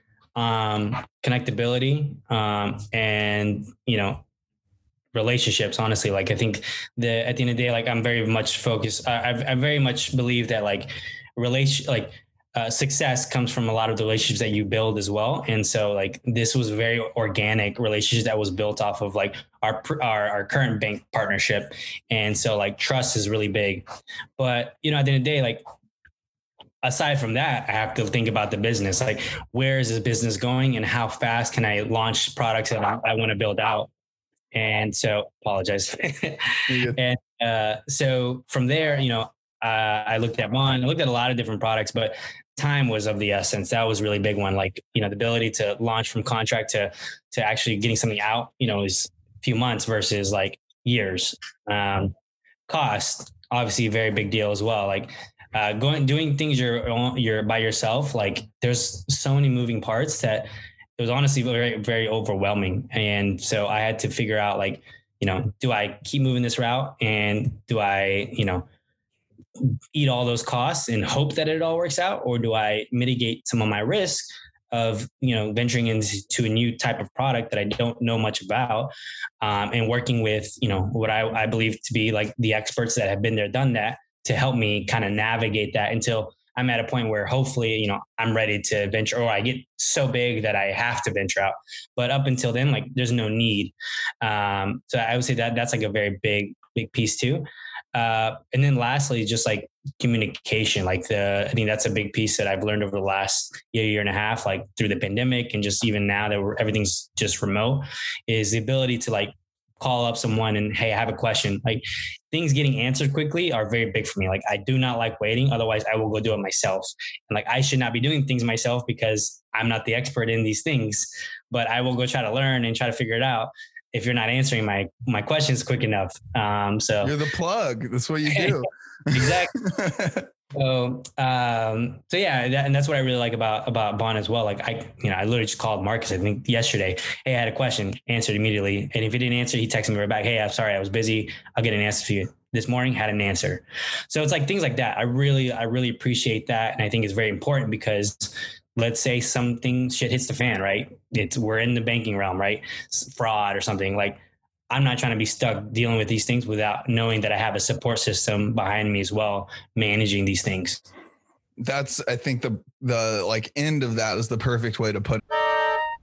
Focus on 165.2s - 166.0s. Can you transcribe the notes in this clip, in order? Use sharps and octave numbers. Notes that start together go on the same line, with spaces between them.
A4 D5 D#5 A#5 G6